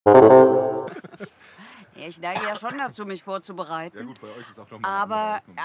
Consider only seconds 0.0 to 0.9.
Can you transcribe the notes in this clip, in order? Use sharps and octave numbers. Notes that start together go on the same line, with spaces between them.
G#2
C3
A2
C3